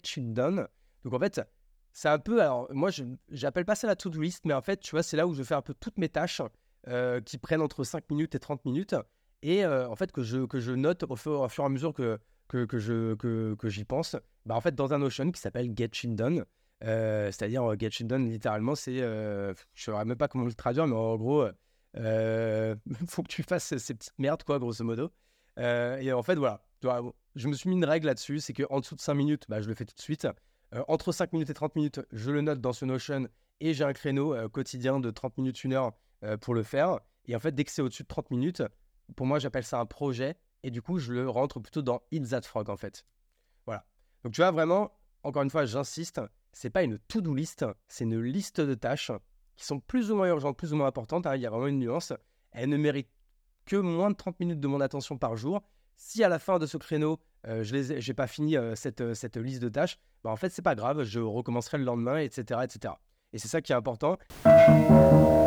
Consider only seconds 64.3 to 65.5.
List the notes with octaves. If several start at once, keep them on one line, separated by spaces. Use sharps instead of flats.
D#3 E5
D#3
D#2
D#3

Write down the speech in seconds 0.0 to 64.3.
Shit Done. Donc en fait, c'est un peu, alors moi, je n'appelle pas ça la to-do list, mais en fait, tu vois, c'est là où je fais un peu toutes mes tâches euh, qui prennent entre 5 minutes et 30 minutes et euh, en fait que je, que je note au fur, et à mesure que, que, que je, que, que j'y pense, bah, en fait dans un Notion qui s'appelle Get Shit Done. Euh, c'est-à-dire euh, Get Shit Done littéralement c'est, je ne sais même pas comment le traduire, mais en gros, il faut que tu fasses ces petites merdes quoi, grosso modo. et en fait voilà, je me suis mis une règle là-dessus, c'est qu'en dessous de 5 minutes, bah, je le fais tout de suite. entre 5 minutes et 30 minutes, je le note dans ce Notion et j'ai un créneau quotidien de 30 minutes, 1 heure pour le faire. Et en fait, dès que c'est au-dessus de 30 minutes, pour moi, j'appelle ça un projet. Et du coup, je le rentre plutôt dans Eat That Frog, en fait. Voilà. Donc, tu vois, vraiment, encore une fois, j'insiste, c'est pas une to-do list, c'est une liste de tâches qui sont plus ou moins urgentes, plus ou moins importantes. Hein, il y a vraiment une nuance. Elles ne méritent que moins de 30 minutes de mon attention par jour. Si à la fin de ce créneau, euh, je n'ai pas fini euh, cette, euh, cette, liste de tâches, bah, en fait, c'est pas grave, je recommencerai le lendemain, etc. etc. Et c'est ça qui est important.